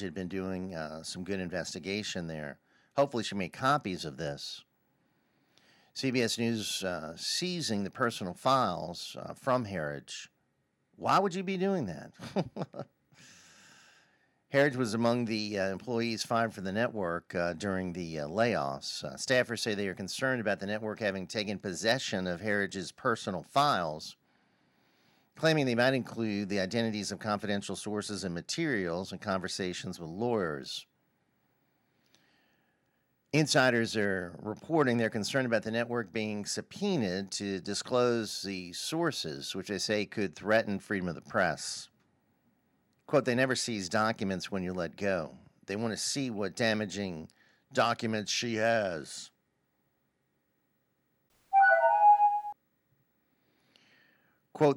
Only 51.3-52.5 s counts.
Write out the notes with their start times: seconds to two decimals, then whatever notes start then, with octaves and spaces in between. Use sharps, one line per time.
51.52 G5
51.61 F#6
51.70 E5
51.80 A#5
51.89 G#5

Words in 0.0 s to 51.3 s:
had been doing uh, some good investigation there. Hopefully, she made copies of this. CBS News uh, seizing the personal files uh, from Herridge. Why would you be doing that? Herridge was among the uh, employees fired from the network uh, during the uh, layoffs. Uh, staffers say they are concerned about the network having taken possession of Herridge's personal files, claiming they might include the identities of confidential sources and materials and conversations with lawyers. Insiders are reporting they're concerned about the network being subpoenaed to disclose the sources, which they say could threaten freedom of the press. Quote, they never seize documents when you let go. They want to see what damaging documents she has.